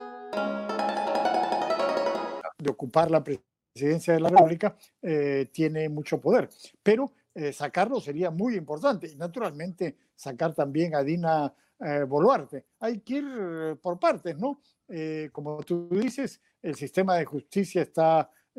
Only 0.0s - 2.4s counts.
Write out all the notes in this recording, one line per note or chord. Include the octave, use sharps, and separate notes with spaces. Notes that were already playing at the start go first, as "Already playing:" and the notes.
Already playing: B3 G#4
G#3 C#4
A4
G#5
A5
G#5
D#3 F#3
G#5
F#5
G#5
A5
G#5
D#5
E5
F#3 C#4 C#5
D#5
C#5
B4
G#4